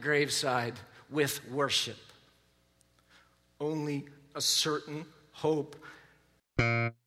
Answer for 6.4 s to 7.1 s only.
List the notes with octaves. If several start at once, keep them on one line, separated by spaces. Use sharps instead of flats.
A#2